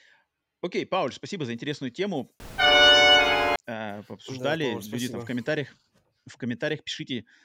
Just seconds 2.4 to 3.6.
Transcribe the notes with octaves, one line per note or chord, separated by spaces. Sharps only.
F#2 D3 G#3 D5 F#5
F5 G#5